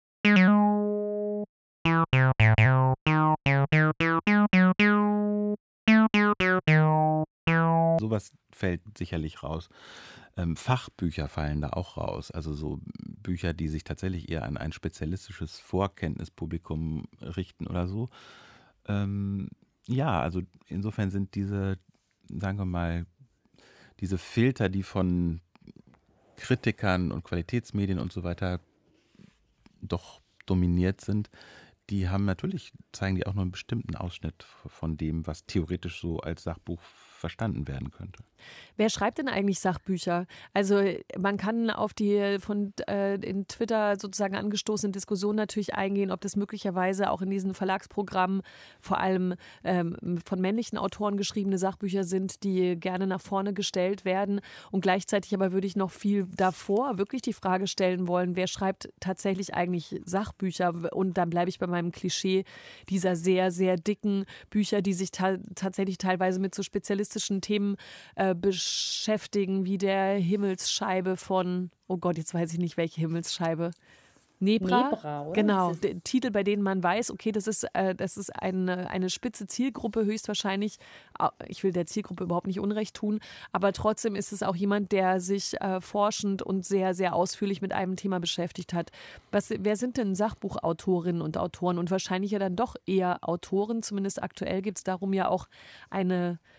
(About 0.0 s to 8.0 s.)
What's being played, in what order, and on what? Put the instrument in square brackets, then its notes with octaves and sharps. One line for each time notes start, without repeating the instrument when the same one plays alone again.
[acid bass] G#3
F#3
G#3
E3
C3
A2
A2
C3
D#3
C#3
D#3
E3
G#3
F#3
G#3
A3
G#3
F#3
D#3
E3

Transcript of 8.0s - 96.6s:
sowas fällt sicherlich raus. Ähm, Fachbücher fallen da auch raus. Also so Bücher, die sich tatsächlich eher an ein spezialistisches Vorkenntnispublikum richten oder so. Ähm, ja, also insofern sind diese, sagen wir mal, diese Filter, die von Kritikern und Qualitätsmedien und so weiter doch dominiert sind, die haben natürlich, zeigen die auch nur einen bestimmten Ausschnitt von dem, was theoretisch so als Sachbuch verstanden werden könnte. Wer schreibt denn eigentlich Sachbücher? Also man kann auf die von äh, in Twitter sozusagen angestoßene Diskussion natürlich eingehen, ob das möglicherweise auch in diesen Verlagsprogrammen vor allem ähm, von männlichen Autoren geschriebene Sachbücher sind, die gerne nach vorne gestellt werden. Und gleichzeitig aber würde ich noch viel davor wirklich die Frage stellen wollen, wer schreibt tatsächlich eigentlich Sachbücher? Und dann bleibe ich bei meinem Klischee dieser sehr, sehr dicken Bücher, die sich ta tatsächlich teilweise mit so spezialistischen Themen äh, beschäftigen, wie der Himmelsscheibe von, oh Gott, jetzt weiß ich nicht, welche Himmelsscheibe. Nebra, Nebra genau, Titel, bei denen man weiß, okay, das ist, äh, das ist eine, eine spitze Zielgruppe, höchstwahrscheinlich. Ich will der Zielgruppe überhaupt nicht Unrecht tun, aber trotzdem ist es auch jemand, der sich äh, forschend und sehr, sehr ausführlich mit einem Thema beschäftigt hat. Was, wer sind denn Sachbuchautorinnen und Autoren? Und wahrscheinlich ja dann doch eher Autoren, zumindest aktuell gibt es darum ja auch eine